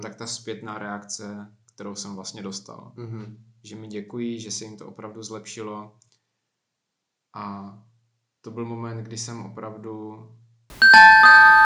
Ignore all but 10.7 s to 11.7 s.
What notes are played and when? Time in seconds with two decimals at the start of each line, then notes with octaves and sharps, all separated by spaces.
10.82 G6
10.94 A5 A6
11.23 D#6 G6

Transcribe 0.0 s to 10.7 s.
Tak ta zpětná reakce, kterou jsem vlastně dostal. Mhm. Že mi děkují, že se jim to opravdu zlepšilo. A to byl moment, kdy jsem opravdu